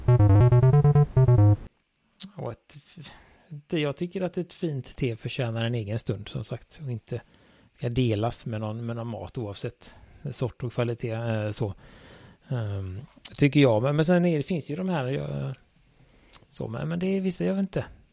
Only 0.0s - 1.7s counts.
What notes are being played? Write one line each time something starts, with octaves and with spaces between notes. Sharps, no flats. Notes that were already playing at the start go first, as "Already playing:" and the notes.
B2
G#2
G2
G#2
B2
B2
C3
D3
D3
D3
C3
B2
G#2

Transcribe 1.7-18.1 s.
och ett, det, jag tycker att ett fint te förtjänar en egen stund som sagt och inte ska delas med någon, med någon mat oavsett sort och kvalitet. Eh, så ehm, tycker jag. Men, men sen är, det finns ju de här. Jag, så, men, men det är vissa, jag vet inte.